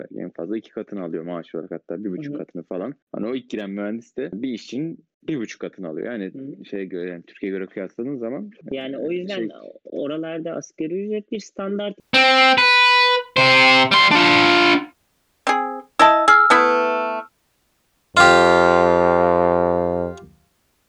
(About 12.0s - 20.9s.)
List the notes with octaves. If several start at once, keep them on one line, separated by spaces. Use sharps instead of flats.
C4
B4
C3 C5
G3 C6
D4 F4
C4 G#4
E4 D#5 A5 E6
G#4 E6 F6
A3 B3 E4
F2 F4 G4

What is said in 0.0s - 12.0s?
belki en fazla iki katını alıyor maaş olarak hatta bir buçuk katını falan. Hani o ilk giren mühendis de bir işçinin bir buçuk katını alıyor. Yani Hı. şeye göre yani Türkiye'ye göre kıyasladığın zaman yani o yüzden şey... oralarda asgari ücret bir standart